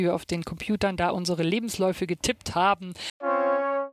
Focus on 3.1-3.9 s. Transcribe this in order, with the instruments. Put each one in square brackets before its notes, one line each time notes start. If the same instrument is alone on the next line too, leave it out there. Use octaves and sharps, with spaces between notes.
[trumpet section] C4 C#4 F4 C#5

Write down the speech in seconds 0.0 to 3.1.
wir auf den Computern da unsere Lebensläufe getippt haben,